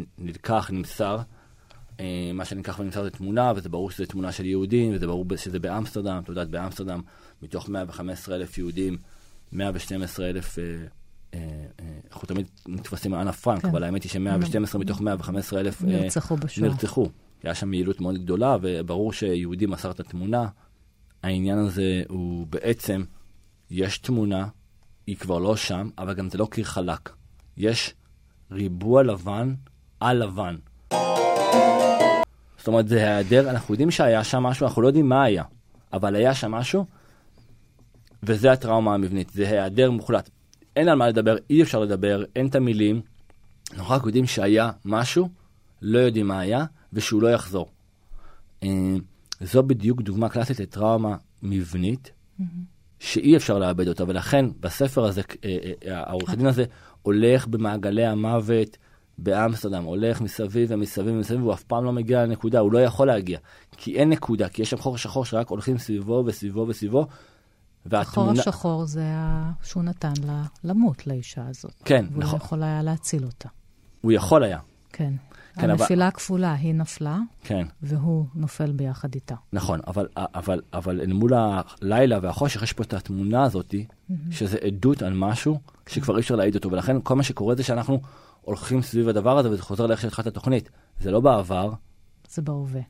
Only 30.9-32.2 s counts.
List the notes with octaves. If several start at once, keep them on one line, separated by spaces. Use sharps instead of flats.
F3 C4 D#5 G#5 A#5
F4 A#4
G3 E4
D2 A#2 A#3 F4 C5 F#5
G#2 D#5 F5 A#5
A3 A#3 E4 G#4 E5